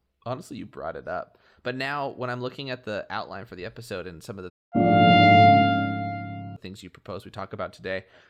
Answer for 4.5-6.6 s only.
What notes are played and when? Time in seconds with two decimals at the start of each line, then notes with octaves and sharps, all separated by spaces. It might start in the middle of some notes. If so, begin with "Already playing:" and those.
4.75 A#1 G#2 F3 A3 D4 F5
5.07 A#1 G#2 F3 A3 D4
5.40 C#3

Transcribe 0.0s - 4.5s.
honestly you brought it up. But now when I'm looking at the outline for the episode and some of the